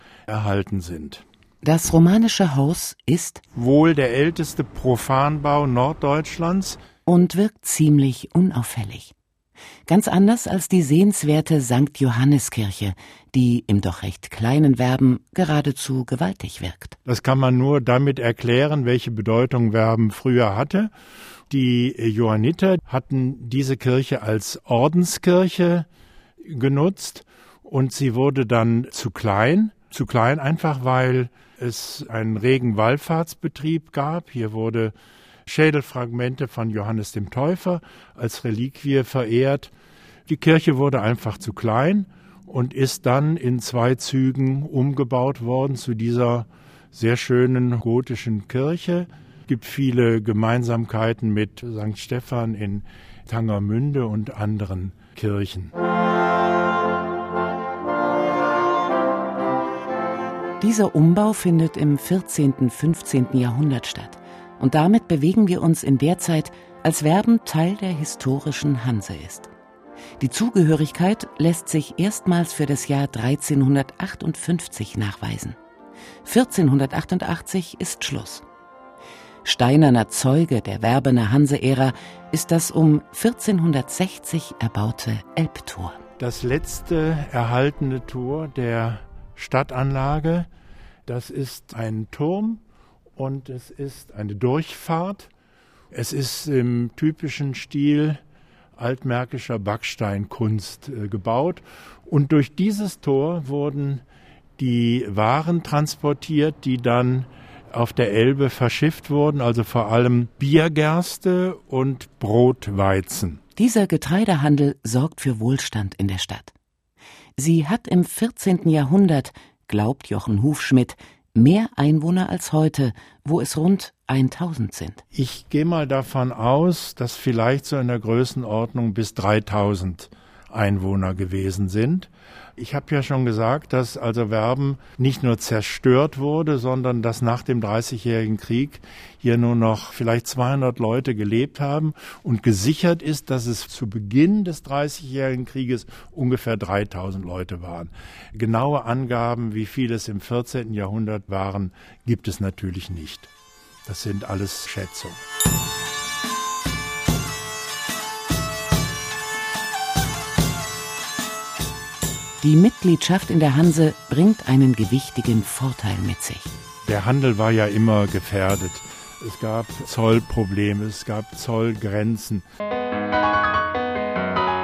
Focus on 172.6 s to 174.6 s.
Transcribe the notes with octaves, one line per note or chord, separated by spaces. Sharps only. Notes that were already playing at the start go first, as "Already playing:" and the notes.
Already playing: G#3
B3
G#2
D#4 F#5 B5
G#5 C#6
D#4 C#6 F#6
D#6 G#6
D#4 C#6 F#6
B3
G#3
F#2
F#3 B5 D#6
G#5